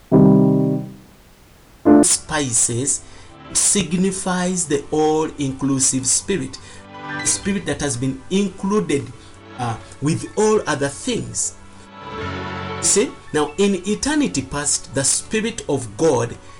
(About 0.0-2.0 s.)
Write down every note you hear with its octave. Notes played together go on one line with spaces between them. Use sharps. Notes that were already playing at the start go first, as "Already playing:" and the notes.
C3 D#3 G3
A3 D4 F4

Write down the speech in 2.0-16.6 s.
spices signifies the all-inclusive spirit spirit that has been included uh, with all other things See, now in eternity past, the Spirit of God